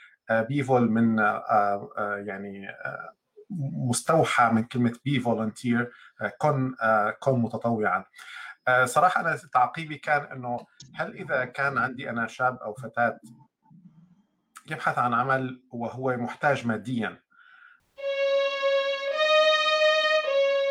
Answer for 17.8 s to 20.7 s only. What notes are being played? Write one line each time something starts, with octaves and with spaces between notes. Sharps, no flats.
C#5
D#5
C#5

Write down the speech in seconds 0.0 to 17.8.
BeVol من يعني مستوحى من كلمة be volunteer كن كن متطوعا. صراحة أنا تعقيبي كان إنه هل إذا كان عندي أنا شاب أو فتاة يبحث عن عمل وهو محتاج ماديا